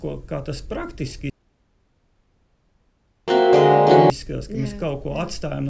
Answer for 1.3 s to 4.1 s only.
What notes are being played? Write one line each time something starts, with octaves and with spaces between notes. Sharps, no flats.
A#3 C4 F#4 E5
D3 G#3 D#5
D3 E3 C#4 F#4